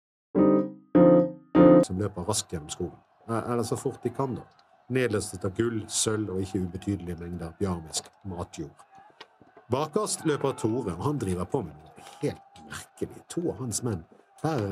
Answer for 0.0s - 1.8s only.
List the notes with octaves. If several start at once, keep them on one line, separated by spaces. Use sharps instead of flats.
D3 G3 C4 D#4
D3 F3 C4 D#4
D3 F3 C4 D#4